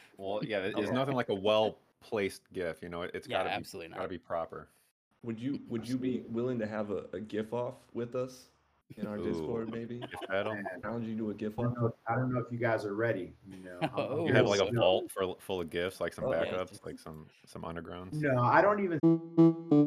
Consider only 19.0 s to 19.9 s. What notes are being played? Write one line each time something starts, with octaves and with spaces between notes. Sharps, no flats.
E3
E3
D3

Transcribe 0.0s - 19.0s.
Well, yeah, there's Okay. nothing like a well placed GIF. You know, it, it's Yeah, gotta be absolutely not. gotta be proper. Would you would you be willing to have a, a GIF off with us in our Ooh. Discord maybe? GIF battle. Man, Challenge you to a GIF I don't off. know. I don't know if you guys are ready. You know, I'm- I'm Oh. You have like a vault for, full of gifts, like some Oh, yeah. backups, like some some undergrounds. No, I don't even